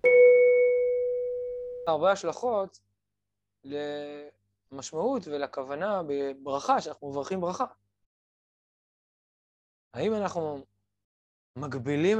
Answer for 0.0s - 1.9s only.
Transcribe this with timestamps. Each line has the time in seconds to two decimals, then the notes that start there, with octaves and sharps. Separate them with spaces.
0.04 B4 C#7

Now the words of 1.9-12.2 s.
הרבה השלכות למשמעות ולכוונה בברכה, שאנחנו מברכים ברכה. האם אנחנו מגבילים